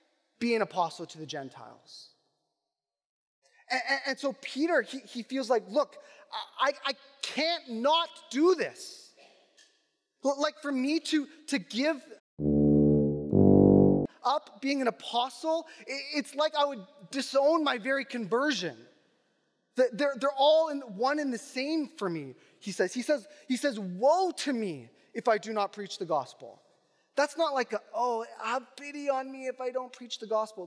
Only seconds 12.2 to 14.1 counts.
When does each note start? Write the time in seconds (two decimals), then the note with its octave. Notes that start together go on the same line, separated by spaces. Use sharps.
12.39 D2
13.32 G1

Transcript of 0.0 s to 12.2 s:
be an apostle to the Gentiles. And, and, so Peter, he, he feels like, look, I, I can't not do this. Like for me to, to give